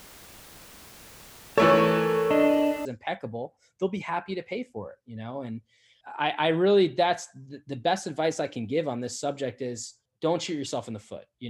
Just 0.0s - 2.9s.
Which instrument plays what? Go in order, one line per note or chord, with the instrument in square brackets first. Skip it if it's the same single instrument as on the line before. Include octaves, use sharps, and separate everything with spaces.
[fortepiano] E3 A3 C#5 [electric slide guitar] A4 A#4
[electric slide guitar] D4 D#5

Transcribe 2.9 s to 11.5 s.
impeccable they'll be happy to pay for it you know and I, I really that's the, the best advice I can give on this subject is don't shoot yourself in the foot. You